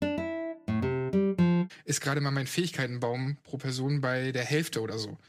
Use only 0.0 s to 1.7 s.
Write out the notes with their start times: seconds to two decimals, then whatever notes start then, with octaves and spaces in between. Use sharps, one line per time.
0.02 D4
0.18 E4
0.68 A2
0.82 C3
1.13 G3
1.38 F3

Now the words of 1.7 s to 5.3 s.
ist gerade mal mein Fähigkeitenbaum pro Person bei der Hälfte oder so.